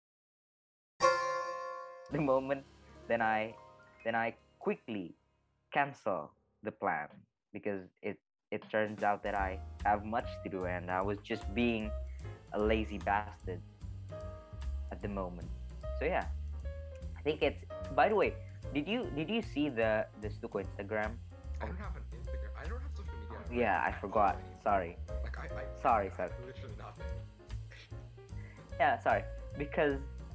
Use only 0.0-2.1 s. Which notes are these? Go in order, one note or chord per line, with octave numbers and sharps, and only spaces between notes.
F4 C5 C#5 G5 A#5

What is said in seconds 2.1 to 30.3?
the moment, then I, then I quickly cancel the plan because it it turns out that I have much to do and I was just being a lazy bastard at the moment. So yeah, I think it's. By the way, did you did you see the the Stuco Instagram? I don't have an Instagram. I don't have social media. Oh. Yeah, I forgot. Sorry. Like I, I Sorry, sorry. Literally nothing. Yeah, sorry. Because